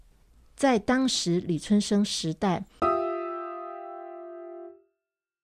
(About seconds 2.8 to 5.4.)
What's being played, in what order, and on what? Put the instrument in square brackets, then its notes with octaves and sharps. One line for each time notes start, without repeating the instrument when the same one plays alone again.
[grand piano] F4 G4 E5 D#6 E6